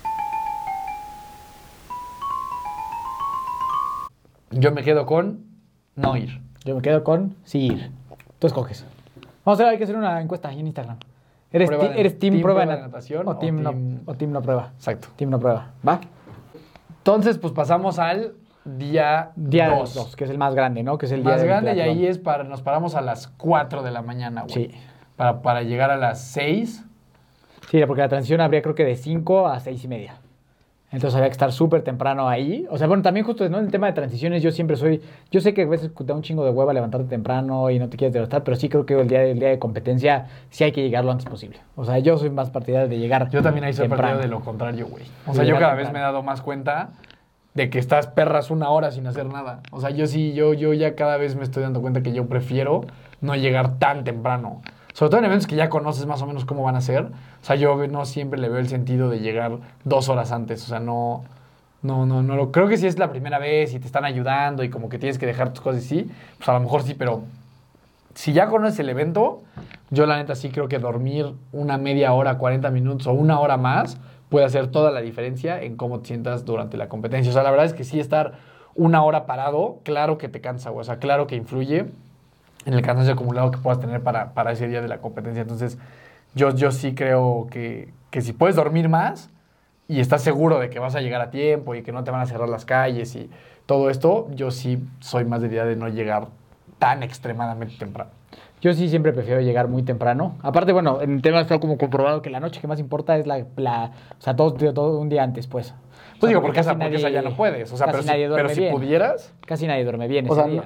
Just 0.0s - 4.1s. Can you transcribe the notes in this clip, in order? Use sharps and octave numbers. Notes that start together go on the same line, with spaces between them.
A5
G#5
A5
G#5
G5
G#5
B5
C#6
C6
B5
G#5
A5
A#5
C6
C#6
C6
B5
C6
D6
C#6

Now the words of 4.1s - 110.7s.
yo me quedo con no ir. Yo me quedo con sí ir. Tú escoges. Vamos a ver, hay que hacer una encuesta ahí en Instagram. ¿Eres, ti- de- eres team, team prueba, de natación o o team, no, team- o team no prueba? Exacto. Team no prueba. ¿Va? Entonces, pues pasamos al día Día 2. 2, que es el más grande, ¿no? Que es el día más del grande y ahí es para, nos paramos a las 4 de la mañana, güey. Sí. para, para llegar a las 6. Sí, porque la transición habría creo que de 5 a 6 y media. Entonces había que estar súper temprano ahí. O sea, bueno, también justo ¿no? en el tema de transiciones yo siempre soy... Yo sé que a veces te da un chingo de hueva levantarte temprano y no te quieres levantar, pero sí creo que el día, el día de competencia sí hay que llegar lo antes posible. O sea, yo soy más partidario de llegar Yo también ahí soy temprano. partidario de lo contrario, güey. O sea, yo cada vez me he dado más cuenta de que estás perras una hora sin hacer nada. O sea, yo sí, yo, yo ya cada vez me estoy dando cuenta que yo prefiero no llegar tan temprano. Sobre todo en eventos que ya conoces más o menos cómo van a ser. O sea, yo no siempre le veo el sentido de llegar dos horas antes. O sea, no... No, no, no. Lo, creo que si es la primera vez y te están ayudando y como que tienes que dejar tus cosas y sí, pues a lo mejor sí, pero si ya conoces el evento, yo la neta sí creo que dormir una media hora, 40 minutos o una hora más puede hacer toda la diferencia en cómo te sientas durante la competencia. O sea, la verdad es que sí estar una hora parado, claro que te cansa. O sea, claro que influye en el cansancio acumulado que puedas tener para, para ese día de la competencia. Entonces, yo, yo sí creo que, que si puedes dormir más y estás seguro de que vas a llegar a tiempo y que no te van a cerrar las calles y todo esto, yo sí soy más de idea de no llegar tan extremadamente temprano. Yo sí siempre prefiero llegar muy temprano. Aparte, bueno, en tema está como comprobado que la noche que más importa es la, la o sea, todo, todo un día antes, pues. O Pues sea, digo, porque, esa, porque esa ya no puedes. O sea, casi pero si, nadie duerme pero si bien. pudieras. Casi nadie duerme bien O sea, día.